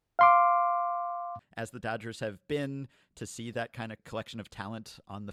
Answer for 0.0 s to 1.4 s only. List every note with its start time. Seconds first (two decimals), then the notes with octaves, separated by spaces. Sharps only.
0.19 F5 C6 D6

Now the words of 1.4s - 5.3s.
as the Dodgers have been, to see that kind of collection of talent on the